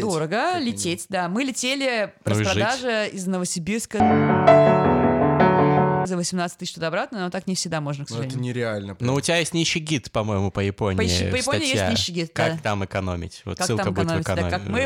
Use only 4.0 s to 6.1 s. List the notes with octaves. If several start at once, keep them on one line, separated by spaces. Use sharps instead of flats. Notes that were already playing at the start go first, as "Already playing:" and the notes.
Already playing: G2 F#3 A3 F#5
D3
F#3
D3 E5
F#3
E2
E2
D3
F#3
D3
F#3